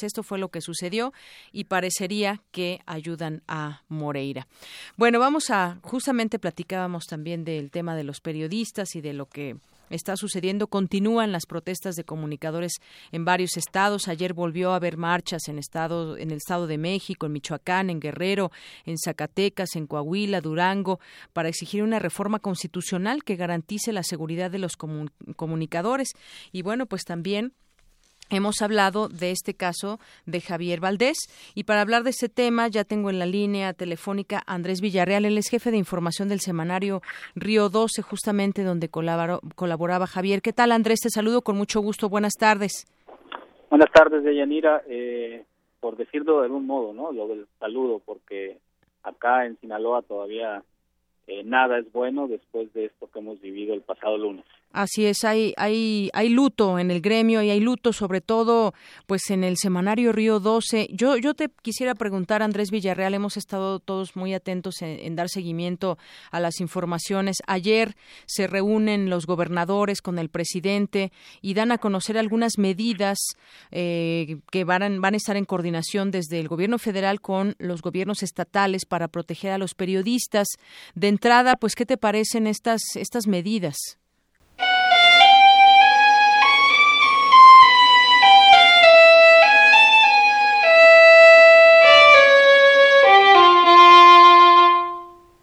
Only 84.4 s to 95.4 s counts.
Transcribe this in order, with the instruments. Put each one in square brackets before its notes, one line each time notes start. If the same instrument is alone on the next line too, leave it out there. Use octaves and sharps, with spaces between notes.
[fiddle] F#5
F5
G5
G#5
C#6
D6
C#6
C6
B5
G5
F5
E5
G#5
A5
G#5
E5
D5
C#5
G4
F4
F4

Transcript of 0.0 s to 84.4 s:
Esto fue lo que sucedió y parecería que ayudan a Moreira. Bueno, vamos a, justamente platicábamos también del tema de los periodistas y de lo que está sucediendo. Continúan las protestas de comunicadores en varios estados. Ayer volvió a haber marchas en, estado, en el Estado de México, en Michoacán, en Guerrero, en Zacatecas, en Coahuila, Durango, para exigir una reforma constitucional que garantice la seguridad de los comunicadores. Y bueno, pues también Hemos hablado de este caso de Javier Valdés y para hablar de este tema ya tengo en la línea telefónica Andrés Villarreal, él es jefe de información del semanario Río 12, justamente donde colaboraba Javier. ¿Qué tal Andrés? Te saludo con mucho gusto. Buenas tardes. Buenas tardes, Deyanira. Eh, por decirlo de algún modo, ¿no? Lo del saludo, porque acá en Sinaloa todavía eh, nada es bueno después de esto que hemos vivido el pasado lunes. Así es, hay, hay, hay luto en el gremio y hay luto sobre todo pues en el semanario Río 12. Yo, yo te quisiera preguntar, Andrés Villarreal, hemos estado todos muy atentos en, dar seguimiento a las informaciones. Ayer se reúnen los gobernadores con el presidente y dan a conocer algunas medidas eh, que van, van a estar en coordinación desde el gobierno federal con los gobiernos estatales para proteger a los periodistas. De entrada, pues, ¿qué te parecen estas, estas medidas?